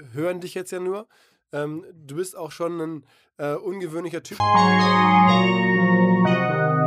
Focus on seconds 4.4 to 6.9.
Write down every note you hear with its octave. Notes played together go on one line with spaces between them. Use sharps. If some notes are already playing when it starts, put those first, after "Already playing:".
Already playing: G#2 G#5 C6
F#3 A#5 C#6
G#2 C6 D#6
F#3
A#2 A#5 C#6
A#2
F3
A#2
C3 D#5 F#5
D#3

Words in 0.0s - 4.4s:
hören dich jetzt ja nur. Ähm, du bist auch schon ein äh, ungewöhnlicher Typ.